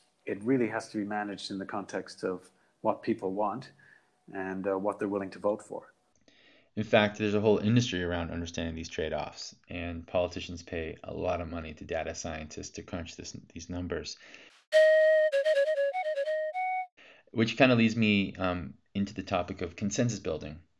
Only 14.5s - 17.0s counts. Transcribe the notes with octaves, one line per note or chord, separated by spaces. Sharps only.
D#5
C#5
D#5
C#5
D#5
C#5
F#5
D#5
C#5
D#5
F#5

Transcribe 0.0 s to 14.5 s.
it really has to be managed in the context of what people want and uh, what they're willing to vote for. In fact, there's a whole industry around understanding these trade offs, and politicians pay a lot of money to data scientists to crunch this, these numbers,